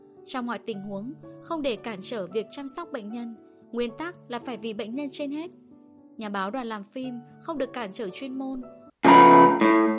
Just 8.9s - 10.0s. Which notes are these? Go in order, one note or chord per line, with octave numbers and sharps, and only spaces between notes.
C#3 F3 A3 B3 A#5 B5
A2